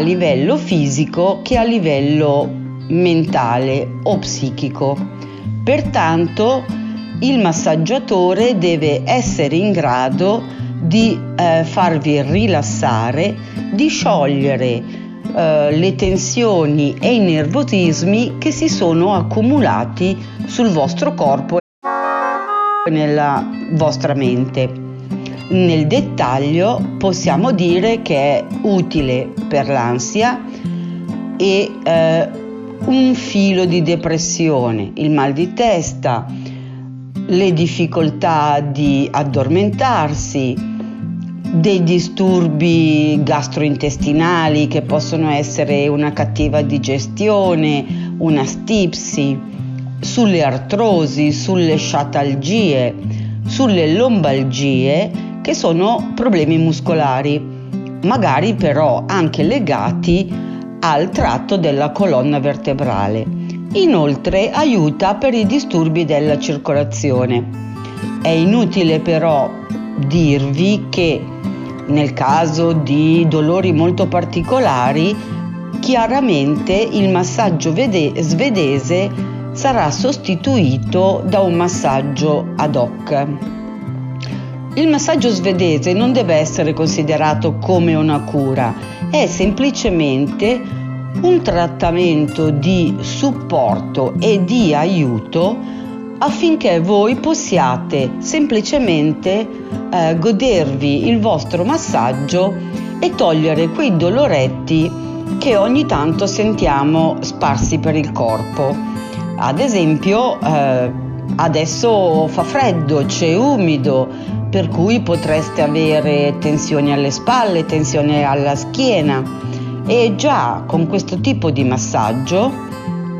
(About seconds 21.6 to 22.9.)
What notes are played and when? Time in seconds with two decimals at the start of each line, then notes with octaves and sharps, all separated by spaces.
21.84 A#3 C#4 F#4
22.03 D#5
22.21 C5
22.34 G4
22.47 G#4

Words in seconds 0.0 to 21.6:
livello fisico che a livello mentale o psichico. Pertanto il massaggiatore deve essere in grado di eh, farvi rilassare, di sciogliere eh, le tensioni e i nervosismi che si sono accumulati sul vostro corpo